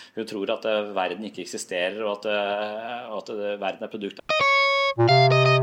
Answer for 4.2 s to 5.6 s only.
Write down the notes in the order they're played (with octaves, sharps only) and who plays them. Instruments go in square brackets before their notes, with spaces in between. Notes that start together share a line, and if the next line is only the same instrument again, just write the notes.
[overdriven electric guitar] D#5
C#5
[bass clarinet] A#2
[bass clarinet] C3 [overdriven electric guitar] F5
[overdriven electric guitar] D#5
D#5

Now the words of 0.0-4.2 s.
Hun tror at eh, verden ikke eksisterer, og at, eh, at eh, verden er produkt